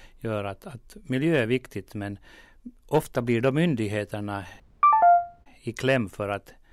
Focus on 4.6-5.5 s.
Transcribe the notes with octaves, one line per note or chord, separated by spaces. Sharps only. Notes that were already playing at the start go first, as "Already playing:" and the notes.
D6
A5
F5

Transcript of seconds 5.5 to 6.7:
i kläm för att